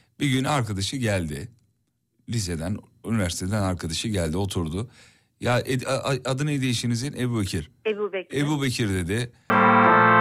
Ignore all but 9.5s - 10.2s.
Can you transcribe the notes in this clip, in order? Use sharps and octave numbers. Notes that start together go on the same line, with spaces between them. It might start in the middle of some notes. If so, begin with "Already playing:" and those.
Already playing: A2 G3 A#3 A4 C5
A#2 F3 A3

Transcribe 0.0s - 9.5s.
Bir gün arkadaşı geldi. Liseden, üniversiteden arkadaşı geldi oturdu. Ya ed- adı neydi eşinizin? Ebu Bekir. Ebu Bekir. Ebu Bekir dedi.